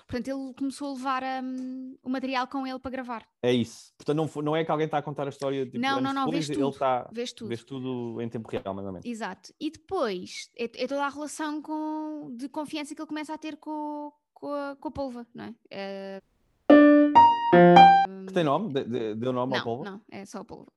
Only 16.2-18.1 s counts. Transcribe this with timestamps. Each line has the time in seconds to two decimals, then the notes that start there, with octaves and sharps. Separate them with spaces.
16.70 D4
17.15 A#5
17.53 F3
17.76 G5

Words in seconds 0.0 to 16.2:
Portanto, ele começou a levar um, o material com ele para gravar. É isso. Portanto, não, não é que alguém está a contar a história tipo, não, não, não, depois, vês ele tudo. está. Vês tudo. Vês tudo em tempo real, mais ou menos. Exato. E depois é, é toda a relação com, de confiança que ele começa a ter com, com, a, com a polva, não é?